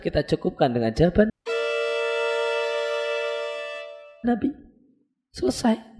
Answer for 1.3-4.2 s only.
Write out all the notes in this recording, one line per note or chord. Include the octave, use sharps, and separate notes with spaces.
A#4 D5 E5